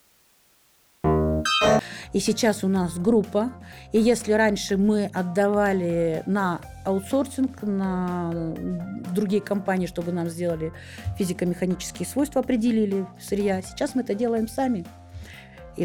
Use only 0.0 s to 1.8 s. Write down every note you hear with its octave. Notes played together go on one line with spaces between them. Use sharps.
D#2
D#6 E6 G6
D2 A2 G#3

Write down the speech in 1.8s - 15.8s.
И сейчас у нас группа, и если раньше мы отдавали на аутсорсинг, на другие компании, чтобы нам сделали физико-механические свойства, определили сырья, сейчас мы это делаем сами и